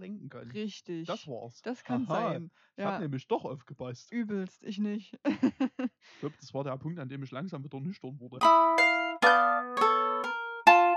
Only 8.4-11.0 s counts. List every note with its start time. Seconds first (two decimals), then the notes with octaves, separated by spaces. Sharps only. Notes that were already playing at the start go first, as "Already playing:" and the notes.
8.41 E4 B5 D#6
8.78 F5
9.22 B3 D5 F5 A5 G6
9.77 A4 C#5
10.24 A#4
10.67 F4 A5